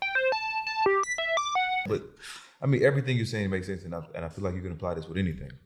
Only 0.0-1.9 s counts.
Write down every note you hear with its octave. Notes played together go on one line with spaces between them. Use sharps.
G5
C5
A5
A5
G4
B6
E5
D6
F#5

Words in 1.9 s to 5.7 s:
But I mean, everything you're saying makes sense, and I, and I feel like you can apply this with anything